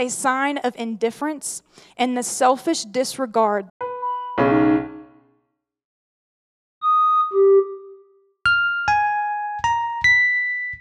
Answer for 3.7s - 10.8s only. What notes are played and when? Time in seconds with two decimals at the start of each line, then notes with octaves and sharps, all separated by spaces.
3.81 B4
4.02 B5
4.38 B1 C#3 C#4
4.51 D#4
6.82 D#6
7.33 G4
8.46 F6
8.88 G#5
9.64 A#5
10.04 B6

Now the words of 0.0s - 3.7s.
a sign of indifference and the selfish disregard